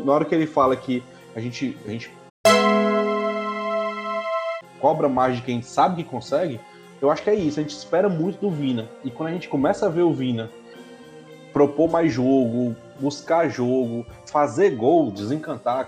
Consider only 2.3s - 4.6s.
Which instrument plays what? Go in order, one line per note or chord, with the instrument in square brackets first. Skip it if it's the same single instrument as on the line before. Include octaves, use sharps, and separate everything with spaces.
[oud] G#3 B3 [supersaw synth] E5 C6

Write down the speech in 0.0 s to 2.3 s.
na hora que ele fala que a gente, a gente